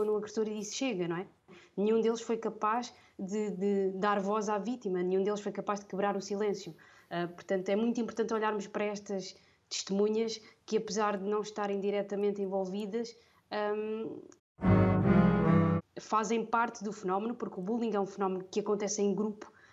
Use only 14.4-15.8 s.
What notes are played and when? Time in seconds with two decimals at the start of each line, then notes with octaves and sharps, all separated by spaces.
14.61 G#1 F#2 D#3 F#3
15.00 C2 F3 G3 G#3
15.41 G2 E3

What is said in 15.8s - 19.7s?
fazem parte do fenómeno, porque o bullying é um fenómeno que acontece em grupo